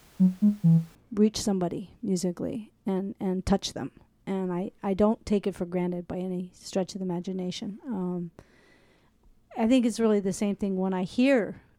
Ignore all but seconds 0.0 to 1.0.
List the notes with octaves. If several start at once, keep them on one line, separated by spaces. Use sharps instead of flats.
F#3
G#3
E3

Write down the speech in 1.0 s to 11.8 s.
reach somebody musically and and touch them and I, I don't take it for granted by any stretch of the imagination. Um, I think it's really the same thing when I hear